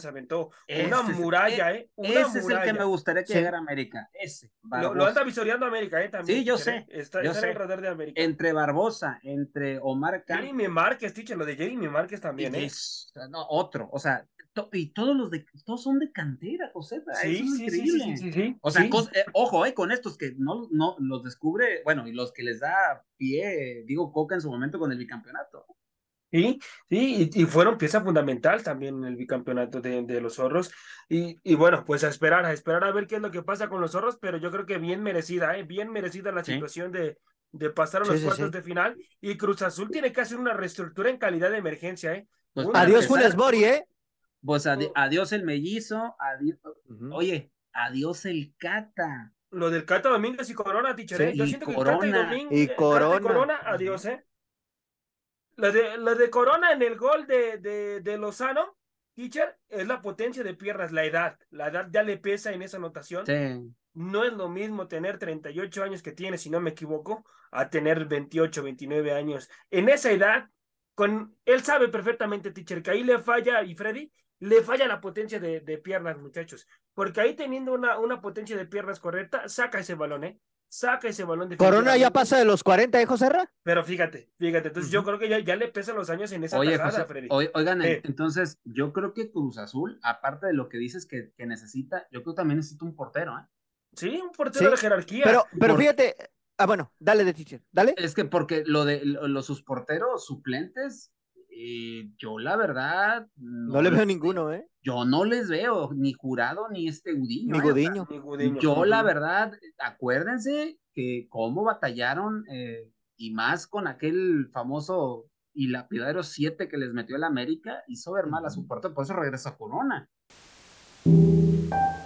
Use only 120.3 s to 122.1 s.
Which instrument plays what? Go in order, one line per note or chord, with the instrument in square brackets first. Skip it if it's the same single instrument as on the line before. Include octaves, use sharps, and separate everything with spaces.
[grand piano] E2 E3 G3
G5